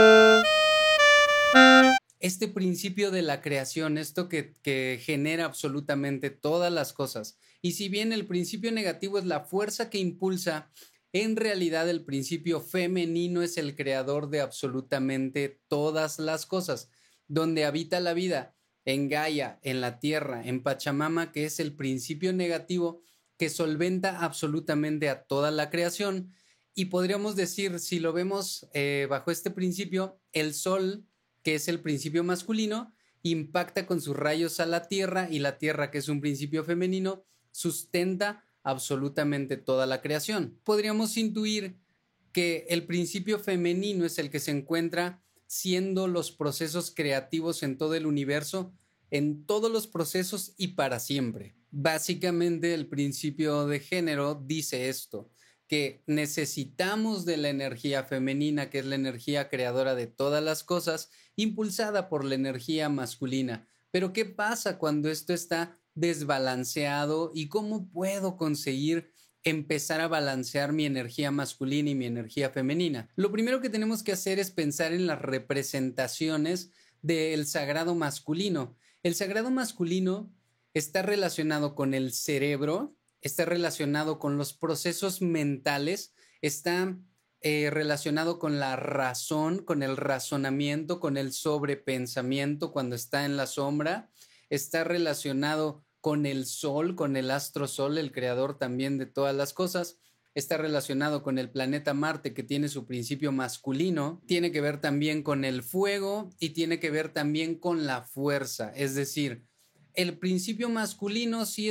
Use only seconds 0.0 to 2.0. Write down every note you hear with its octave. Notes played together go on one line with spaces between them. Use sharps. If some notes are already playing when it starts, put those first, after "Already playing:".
Already playing: A3 F5
D#5
D5
D5
C4 F5
G5